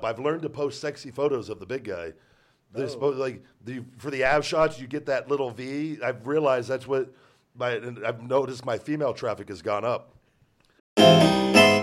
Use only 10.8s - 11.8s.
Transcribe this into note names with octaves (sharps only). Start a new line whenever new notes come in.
G#2 C3 E3 F4
C2 G3 D#4
G#2 B3 E5 A5 B5 C6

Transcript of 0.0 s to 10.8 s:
I've learned to post sexy photos of the big guy. There's Oh. supposed like the for the av shots, you get that little V. I've realized that's what my. And I've noticed my female traffic has gone up.